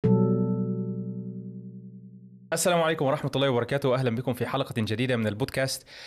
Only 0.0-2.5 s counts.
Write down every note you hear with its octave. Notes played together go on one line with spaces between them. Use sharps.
B2 F#3 G3 A4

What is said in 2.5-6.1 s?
السلام عليكم ورحمة الله وبركاته. أهلا بكم في حلقة جديدة من البودكاست.